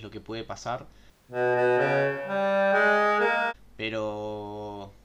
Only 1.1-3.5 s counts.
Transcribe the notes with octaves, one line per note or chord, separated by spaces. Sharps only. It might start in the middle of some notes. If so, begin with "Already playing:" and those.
B2
B2
C#3
G3
G#3
A#3